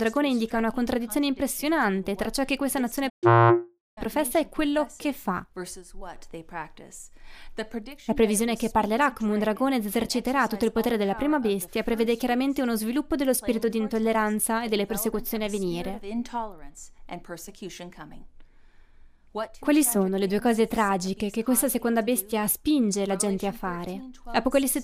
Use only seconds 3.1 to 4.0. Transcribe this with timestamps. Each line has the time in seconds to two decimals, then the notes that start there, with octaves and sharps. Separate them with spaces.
3.25 A#2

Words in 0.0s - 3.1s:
dragone indica una contraddizione contraddizione impressionante tra ciò che questa nazione